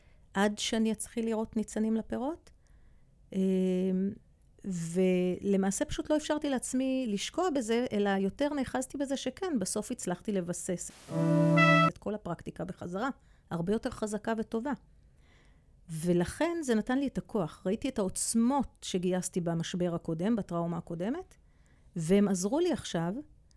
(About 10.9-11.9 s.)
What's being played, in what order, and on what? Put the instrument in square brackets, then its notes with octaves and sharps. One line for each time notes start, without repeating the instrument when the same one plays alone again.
[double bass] E3 D4
[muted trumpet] E5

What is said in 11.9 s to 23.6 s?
את כל הפרקטיקה בחזרה, הרבה יותר חזקה וטובה. ולכן זה נתן לי את הכוח. ראיתי את העוצמות שגייסתי במשבר הקודם, בטראומה הקודמת, והם עזרו לי עכשיו.